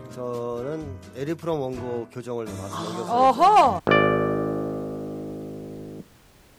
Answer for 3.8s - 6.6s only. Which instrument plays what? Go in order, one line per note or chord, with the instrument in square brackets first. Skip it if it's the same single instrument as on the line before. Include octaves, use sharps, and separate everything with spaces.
[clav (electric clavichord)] G#1 D5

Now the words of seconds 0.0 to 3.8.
저는 에리프롬 원고 교정을 마저 넘겨서 어허!